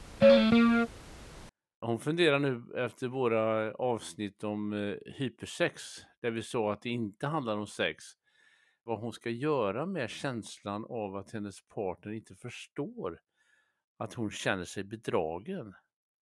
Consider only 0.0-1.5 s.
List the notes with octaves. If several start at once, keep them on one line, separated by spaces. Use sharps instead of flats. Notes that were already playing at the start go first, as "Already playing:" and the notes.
A3 C#5
A#3
A3
A#3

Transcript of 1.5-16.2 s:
Hon funderar nu efter våra avsnitt om eh, hypersex, där vi sa att det inte handlar om sex, vad hon ska göra med känslan av att hennes partner inte förstår att hon känner sig bedragen.